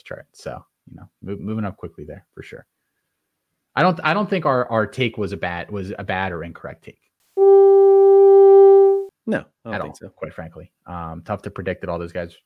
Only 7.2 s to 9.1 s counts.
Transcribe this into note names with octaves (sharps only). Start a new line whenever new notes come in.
G4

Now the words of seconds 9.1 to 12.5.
No, at all. So. Quite frankly, um, tough to predict that all those guys